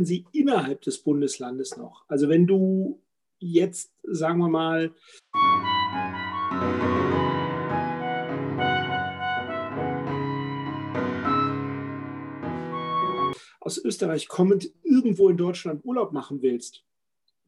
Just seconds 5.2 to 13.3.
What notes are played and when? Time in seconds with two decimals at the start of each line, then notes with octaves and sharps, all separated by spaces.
5.34 G#2 C#6
5.42 F#2
5.52 G#2
5.63 B5
5.93 F#2 G#5
6.13 B5
6.32 C#6
6.51 F#2 E6
6.61 B2
6.66 G#2
6.81 F#2 B2 C#6
6.96 C#3 F#3
7.10 B2 E3 B5
7.70 B2 E3 G#5
7.99 F#5
8.29 G#2 C#3
8.49 G#2
8.58 F#2 B2 F#5
8.89 F#2 F#5
9.18 F#5
9.37 B2
9.47 G#2 E5
9.72 C#3
9.77 B2 E3 F#5
10.06 G#2 C#3 B5
10.66 G#2
10.94 F#2 B2
11.25 G#2 C#3 E6
12.43 B2 E3
12.72 C#6
13.02 F#3
13.09 E3
13.18 C#3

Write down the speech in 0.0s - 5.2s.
sie innerhalb des Bundeslandes noch. Also wenn du jetzt, sagen wir mal,